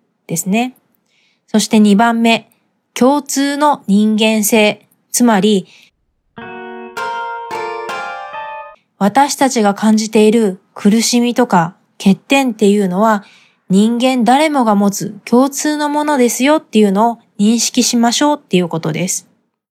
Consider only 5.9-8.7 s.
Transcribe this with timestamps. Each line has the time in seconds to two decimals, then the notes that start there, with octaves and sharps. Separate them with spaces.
6.38 A#3 F#4
6.97 A#4 C5 F5
7.51 F4 A4 A#4 D5
7.89 C5 D5 F5 G5 G#5
8.33 D#5 A5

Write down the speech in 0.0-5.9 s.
ですね。そして2番目、共通の人間性。つまり、